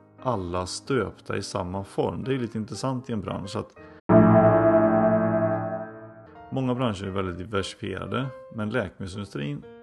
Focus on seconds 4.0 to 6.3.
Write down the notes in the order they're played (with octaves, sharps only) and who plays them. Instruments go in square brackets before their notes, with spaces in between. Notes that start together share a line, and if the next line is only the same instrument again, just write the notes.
[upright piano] A#1 A2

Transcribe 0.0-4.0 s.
alla stöpta i samma form. Det är lite intressant i en bransch att